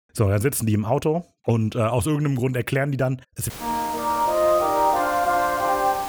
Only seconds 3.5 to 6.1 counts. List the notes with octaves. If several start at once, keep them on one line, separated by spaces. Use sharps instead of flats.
A#3 D#4 A#4
A#3 D#4 A#4 D5
F4 C5 D#5
D#4 G4 A#4 D5 G5
D4 F4 C5 F5
D4 F4 C5 F5
D4 G4 C5 G5